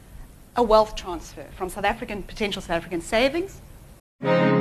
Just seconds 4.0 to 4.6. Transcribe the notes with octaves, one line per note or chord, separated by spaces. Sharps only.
C#3 F3 G#3 C4 D#4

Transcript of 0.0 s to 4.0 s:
a wealth transfer from South African, potential South African savings